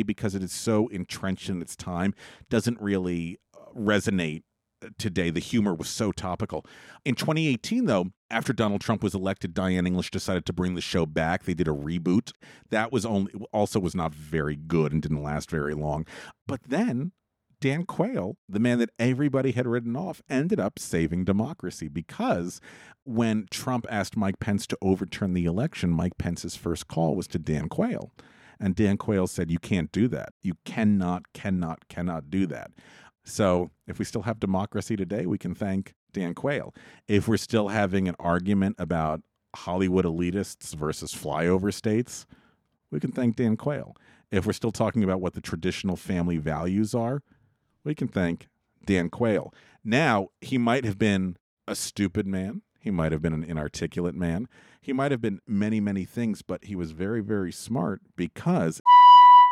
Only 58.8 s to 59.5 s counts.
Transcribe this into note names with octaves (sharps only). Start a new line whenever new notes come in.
B5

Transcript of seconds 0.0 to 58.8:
because it is so entrenched in its time, doesn't really uh, resonate uh, today. The humor was so topical. In 2018, though, after Donald Trump was elected, Diane English decided to bring the show back. They did a reboot. That was only also was not very good and didn't last very long. But then Dan Quayle, the man that everybody had written off, ended up saving democracy because when Trump asked Mike Pence to overturn the election, Mike Pence's first call was to Dan Quayle. And Dan Quayle said, You can't do that. You cannot, cannot, cannot do that. So if we still have democracy today, we can thank Dan Quayle. If we're still having an argument about Hollywood elitists versus flyover states, we can thank Dan Quayle. If we're still talking about what the traditional family values are, we can thank Dan Quayle. Now, he might have been a stupid man. He might have been an inarticulate man. He might have been many, many things, but he was very, very smart because